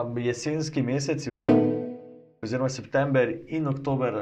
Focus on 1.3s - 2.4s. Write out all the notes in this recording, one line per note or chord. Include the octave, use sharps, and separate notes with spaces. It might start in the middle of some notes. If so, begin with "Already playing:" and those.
A#2 D#3 A3 B3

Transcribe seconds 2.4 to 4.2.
oziroma september in oktober,